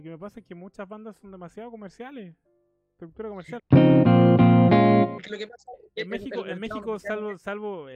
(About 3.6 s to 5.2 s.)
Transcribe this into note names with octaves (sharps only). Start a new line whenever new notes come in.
C#3 F3 C4 D#4
A#2 F3 C4 F4
A#2 F3 C4 F4
A#2 G#3 C#4 F4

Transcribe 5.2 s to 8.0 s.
Es que lo que pasa es que En México, el en México salvo, salvo el